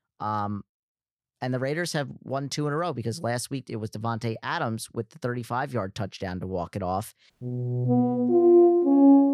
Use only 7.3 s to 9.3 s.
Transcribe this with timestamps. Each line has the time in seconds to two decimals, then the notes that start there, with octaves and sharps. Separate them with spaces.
7.42 B2
7.87 B3
8.30 F4
8.85 C#4